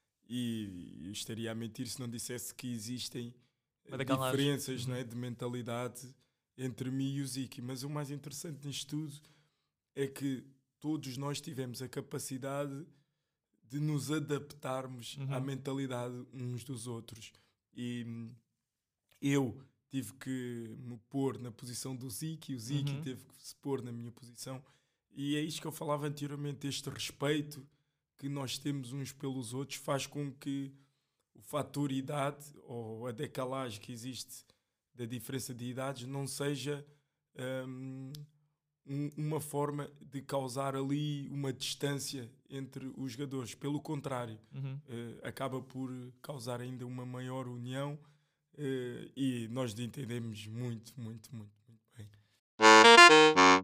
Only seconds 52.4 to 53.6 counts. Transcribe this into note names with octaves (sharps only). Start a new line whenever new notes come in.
A2
A#3
F4
D#3
F#2